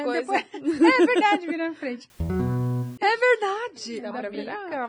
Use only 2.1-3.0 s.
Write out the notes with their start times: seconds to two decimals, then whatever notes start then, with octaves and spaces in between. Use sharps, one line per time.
2.20 E2
2.30 F#3
2.39 B2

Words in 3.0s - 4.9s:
É verdade. Dá pra virar?